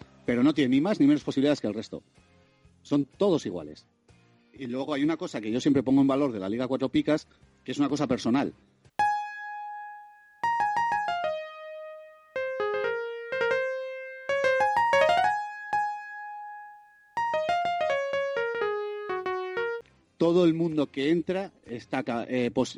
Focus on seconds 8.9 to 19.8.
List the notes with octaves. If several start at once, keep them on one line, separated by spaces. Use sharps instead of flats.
G#5
A#5
G#5
A#5
G#5
F5
D#5
C5
G#4
C5
A#4
C5
A#4
C5
C#5
C5
G#5
A#5
C#5
D#5
F5
F#5
G#5
G#5
A#5
D#5
F5
F5
D#5
C#5
C#5
A#4
A#4
G#4
F#4
F#4
A#4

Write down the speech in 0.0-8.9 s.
Pero no tiene ni más ni menos posibilidades que el resto. Son todos iguales. Y luego hay una cosa que yo siempre pongo en valor de la Liga Cuatro Picas, que es una cosa personal.